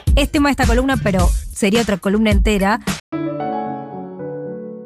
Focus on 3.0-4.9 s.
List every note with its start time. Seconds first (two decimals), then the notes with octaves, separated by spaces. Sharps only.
3.12 D3 E4
3.26 D5
3.39 A3 C#4 F#5
3.52 G#5
3.66 C#3
3.93 F#3 C#4
4.19 D3 B4
4.45 F#3 A3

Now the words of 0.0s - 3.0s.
es tema de esta columna, pero sería otra columna entera.